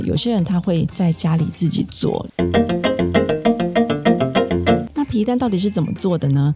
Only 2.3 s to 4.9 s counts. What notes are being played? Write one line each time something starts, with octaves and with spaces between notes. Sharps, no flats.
F2
D#3 G3 A#3
F3
C4 D#4 G#4 C5
F2
D#3 G#3 C4
D#3
A#3 D#4
F3
A#3 D#4
D3
F3 A#3 D#4
C3
G3 C4 F4 A#4
F2
D3 F3 A#3 D4